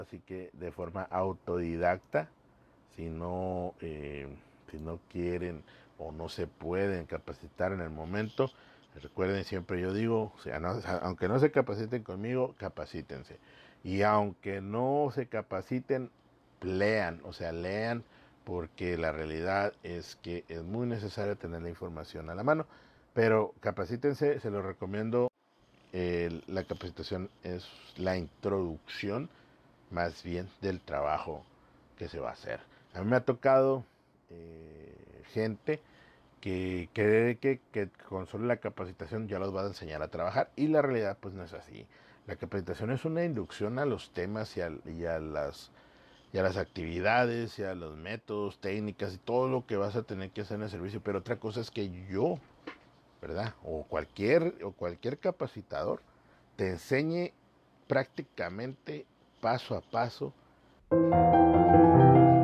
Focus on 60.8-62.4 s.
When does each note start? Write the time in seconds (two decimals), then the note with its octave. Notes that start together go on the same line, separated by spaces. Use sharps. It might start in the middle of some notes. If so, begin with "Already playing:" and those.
60.91 E3 C5
61.12 E2 F5
61.33 E3 G5
61.53 F2 F5
61.68 G5
61.74 E3
61.84 G#5
61.94 C3
62.00 G5
62.14 E3 F5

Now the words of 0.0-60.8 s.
sí que de forma autodidacta, si no, eh, si no quieren o no se pueden capacitar en el momento, recuerden siempre yo digo, o sea, aunque no se capaciten conmigo, capacítense. Y aunque no se capaciten, lean, o sea, lean porque la realidad es que es muy necesario tener la información a la mano. Pero capacítense, se lo recomiendo la capacitación es la introducción más bien del trabajo que se va a hacer. A mí me ha tocado eh, gente que cree que, con solo la capacitación ya los va a enseñar a trabajar y la realidad pues no es así. La capacitación es una inducción a los temas y a, las, y a las actividades y a los métodos, técnicas y todo lo que vas a tener que hacer en el servicio, pero otra cosa es que yo ¿verdad? O cualquier, o cualquier capacitador te enseñe prácticamente paso a paso